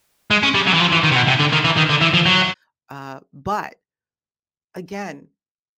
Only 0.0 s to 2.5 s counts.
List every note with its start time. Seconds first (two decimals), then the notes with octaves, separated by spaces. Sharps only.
0.31 G#3
0.43 C#4
0.54 G3
0.67 F#3
0.74 E3
0.80 F3
0.92 E3
1.03 D#3
1.12 C3
1.16 B2
1.28 C3
1.40 D3
1.53 D#3
1.65 E3
1.77 D#3
1.89 D3
2.01 E3
2.14 F3
2.26 F#3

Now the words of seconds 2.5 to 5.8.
Uh, but again,